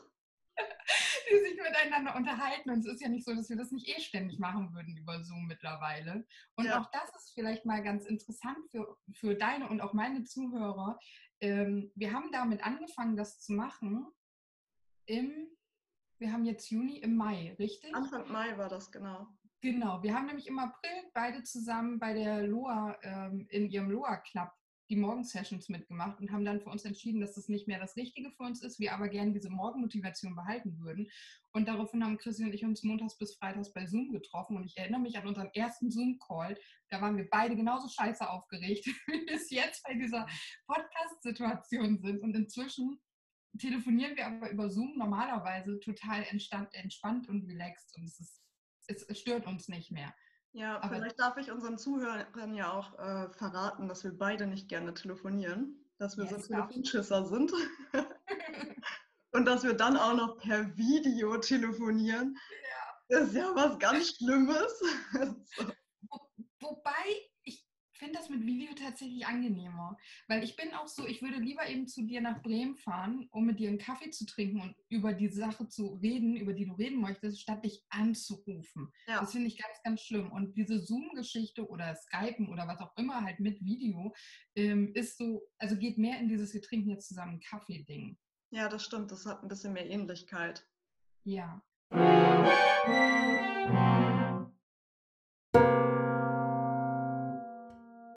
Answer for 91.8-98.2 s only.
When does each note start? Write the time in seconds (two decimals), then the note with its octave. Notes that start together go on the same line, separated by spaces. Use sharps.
91.94 D3 F3 B3 F#4 G#4
92.45 B4 C#5 D5 G5 G#5 C#6
92.86 A#3 C4 B6
93.39 G4
93.67 B2 F#3 A#3 C4
95.54 C3 A#3 B4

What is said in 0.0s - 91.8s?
die sich miteinander unterhalten. Und es ist ja nicht so, dass wir das nicht eh ständig machen würden über Zoom mittlerweile. Und ja. auch das ist vielleicht mal ganz interessant für, für deine und auch meine Zuhörer. Ähm, wir haben damit angefangen, das zu machen im, wir haben jetzt Juni, im Mai, richtig? Anfang Mai war das, genau. Genau, wir haben nämlich im April beide zusammen bei der Loa, ähm, in ihrem Loa Club die Morgensessions mitgemacht und haben dann für uns entschieden, dass das nicht mehr das Richtige für uns ist, wir aber gerne diese Morgenmotivation behalten würden. Und daraufhin haben Chrissy und ich uns montags bis freitags bei Zoom getroffen und ich erinnere mich an unseren ersten Zoom-Call. Da waren wir beide genauso scheiße aufgeregt, wie wir es jetzt bei dieser Podcast-Situation sind. Und inzwischen telefonieren wir aber über Zoom normalerweise total entspannt und relaxed und es ist es, stört uns nicht mehr. Ja, Aber vielleicht darf ich unseren Zuhörern ja auch äh, verraten, dass wir beide nicht gerne telefonieren, dass wir yes, so Telefonschisser sind. Und dass wir dann auch noch per Video telefonieren. Ja. Das ist ja was ganz Schlimmes. so. Wo, wobei finde das mit Video tatsächlich angenehmer. Weil ich bin auch so, ich würde lieber eben zu dir nach Bremen fahren, um mit dir einen Kaffee zu trinken und über die Sache zu reden, über die du reden möchtest, statt dich anzurufen. Ja. Das finde ich ganz, ganz schlimm. Und diese Zoom-Geschichte oder Skypen oder was auch immer halt mit Video ähm, ist so, also geht mehr in dieses Wir trinken jetzt zusammen Kaffee-Ding. Ja, das stimmt. Das hat ein bisschen mehr Ähnlichkeit. Ja,